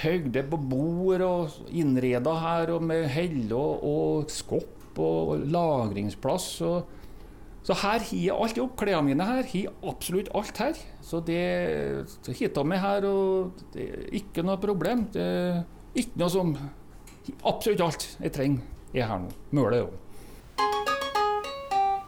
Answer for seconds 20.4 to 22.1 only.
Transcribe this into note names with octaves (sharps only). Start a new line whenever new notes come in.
G#4 C6
C#6
C#5 D#6
C#6
G#4 D#6
C#5
G4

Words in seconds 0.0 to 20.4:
høyde på bord og innreda her og med helle og, og skopp og lagringsplass. Og, så her har jeg alt opp. Klærne mine her har absolutt alt her. Så det hitta meg her, og det er ikke noe problem. Det er ikke noe som Absolutt alt jeg trenger er her nå. Mølet jo.